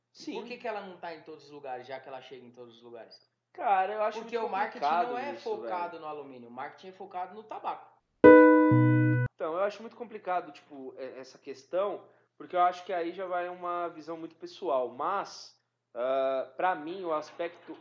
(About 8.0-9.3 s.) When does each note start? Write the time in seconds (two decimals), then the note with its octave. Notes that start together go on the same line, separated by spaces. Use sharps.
8.24 D#4 B4
8.71 B2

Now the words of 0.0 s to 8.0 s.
Sim. Por que, que ela não tá em todos os lugares, já que ela chega em todos os lugares? Cara, eu acho Porque o marketing não é isso, focado velho. no alumínio, o marketing é focado no tabaco.